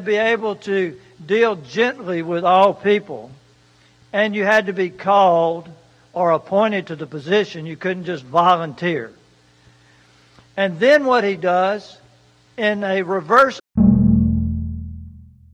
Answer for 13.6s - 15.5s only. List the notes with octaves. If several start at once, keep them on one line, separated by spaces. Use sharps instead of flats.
E1 G3 A3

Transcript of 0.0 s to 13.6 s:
be able to deal gently with all people. And you had to be called or appointed to the position. You couldn't just volunteer. And then what he does, in a reverse